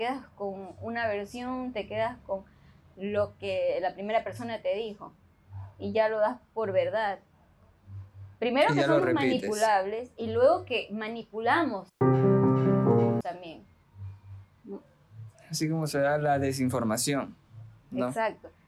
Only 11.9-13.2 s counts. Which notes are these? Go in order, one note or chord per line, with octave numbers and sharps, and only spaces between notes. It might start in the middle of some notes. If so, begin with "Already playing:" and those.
C3 G4
G3
C3
G3
A#2 G#4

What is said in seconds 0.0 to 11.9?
quedas con una versión, te quedas con lo que la primera persona te dijo. Y ya lo das por verdad. Primero Y que somos manipulables y luego que manipulamos